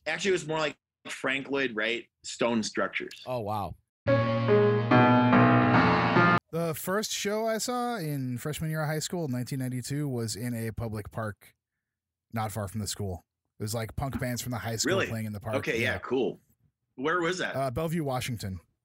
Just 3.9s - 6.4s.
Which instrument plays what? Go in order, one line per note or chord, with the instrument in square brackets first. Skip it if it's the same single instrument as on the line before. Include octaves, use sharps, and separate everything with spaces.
[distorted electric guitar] A#2 [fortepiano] C#4
[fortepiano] G#3
B2
B1
[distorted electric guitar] G#2
[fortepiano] F2 [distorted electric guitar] A#2
[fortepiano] F3